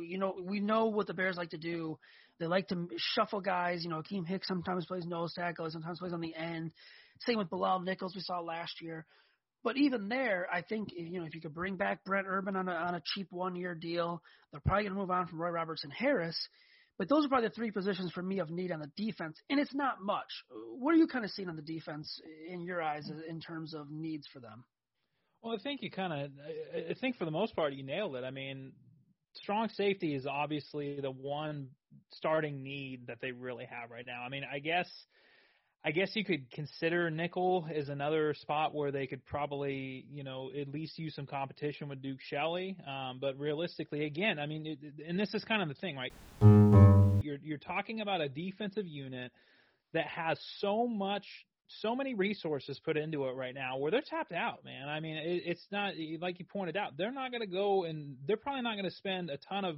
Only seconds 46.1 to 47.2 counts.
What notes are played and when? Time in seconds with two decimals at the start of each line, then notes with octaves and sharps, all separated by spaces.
46.41 G#2
46.72 G2